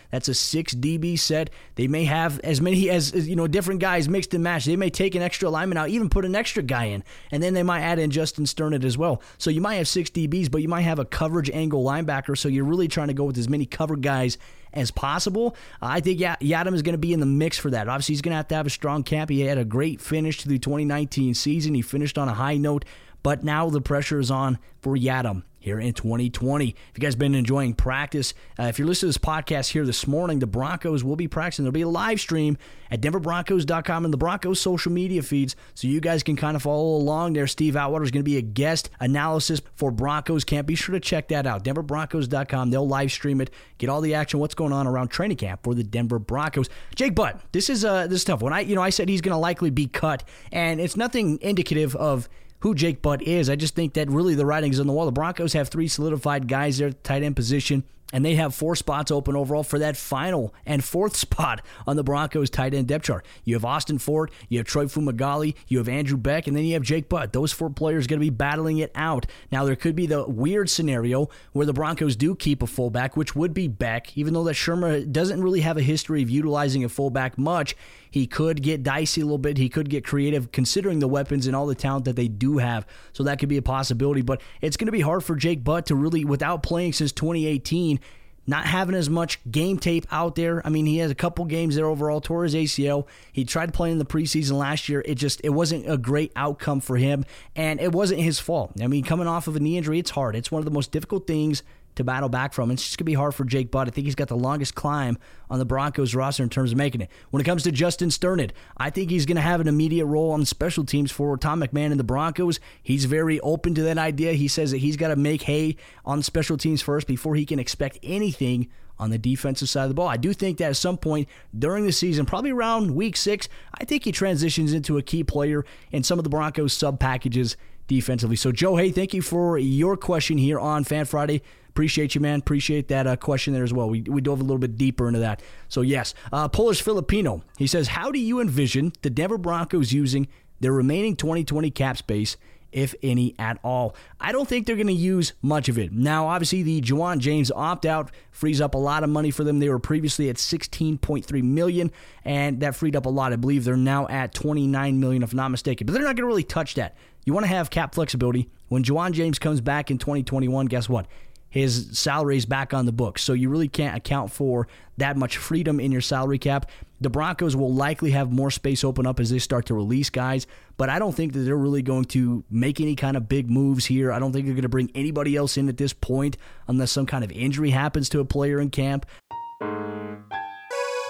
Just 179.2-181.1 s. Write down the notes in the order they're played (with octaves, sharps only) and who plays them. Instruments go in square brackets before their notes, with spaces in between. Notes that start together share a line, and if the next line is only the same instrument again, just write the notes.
[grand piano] A#5
G#2 G#3 A3
G5 A5 G#6
[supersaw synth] B4 C#5 D#7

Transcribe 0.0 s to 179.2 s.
That's a six DB set. They may have as many as, you know different guys mixed and matched. They may take an extra lineman out, even put an extra guy in, and then they might add in Justin Strnad as well. So you might have six DBs, but you might have a coverage angle linebacker. So you're really trying to go with as many cover guys as possible. I think Yiadom is going to be in the mix for that. Obviously, he's going to have to have a strong camp. He had a great finish to the 2019 season. He finished on a high note, but now the pressure is on for Yiadom here in 2020. If you guys been enjoying practice, uh, if you're listening to this podcast here this morning, the Broncos will be practicing. There'll be a live stream at denverbroncos.com and the Broncos social media feeds, so you guys can kind of follow along there. Steve Atwater is going to be a guest analysis for Broncos camp. Be sure to check that out. denverbroncos.com. They'll live stream it, get all the action, what's going on around training camp for the Denver Broncos. Jake Butt, this is uh this is tough. When I you know I said he's going to likely be cut, and it's nothing indicative of who Jake Butt is. I just think that really the writing is on the wall. The Broncos have three solidified guys there at the tight end position. and they have four spots open overall for that final and fourth spot on the Broncos tight end depth chart. You have Austin Fort, you have Troy Fumagalli, you have Andrew Beck, and then you have Jake Butt. Those four players are going to be battling it out. Now, there could be the weird scenario where the Broncos do keep a fullback, which would be Beck, even though that Shurmur doesn't really have a history of utilizing a fullback much. He could get dicey a little bit. He could get creative considering the weapons and all the talent that they do have. So that could be a possibility. But it's going to be hard for Jake Butt to really, without playing since 2018, not having as much game tape out there. I mean, he has a couple games there overall, tore his ACL. He tried playing in the preseason last year. It just it wasn't a great outcome for him, and it wasn't his fault. I mean, coming off of a knee injury, it's hard. It's one of the most difficult things to battle back from. It's just going to be hard for Jake Butt. I think he's got the longest climb on the Broncos roster in terms of making it. When it comes to Justin Strnad, I think he's going to have an immediate role on special teams for Tom McMahon and the Broncos. He's very open to that idea. He says that he's got to make hay on special teams first before he can expect anything on the defensive side of the ball. I do think that at some point during the season, probably around week six, I think he transitions into a key player in some of the Broncos sub packages defensively. So, Joe, hey, thank you for your question here on Fan Friday. Appreciate you, man. Appreciate that uh, question there as well. We, we dove a little bit deeper into that. So, yes. Uh, Polish Filipino, he says, How do you envision the Denver Broncos using their remaining 2020 cap space if any at all. I don't think they're going to use much of it. Now, obviously, the Ja'Wuan James opt out frees up a lot of money for them. They were previously at 16.3 million, and that freed up a lot. I believe they're now at 29 million, if not mistaken. But they're not going to really touch that. You want to have cap flexibility. When Ja'Wuan James comes back in 2021, guess what? his salary is back on the books. So you really can't account for that much freedom in your salary cap. The Broncos will likely have more space open up as they start to release guys, but I don't think that they're really going to make any kind of big moves here. I don't think they're going to bring anybody else in at this point unless some kind of injury happens to a player in camp.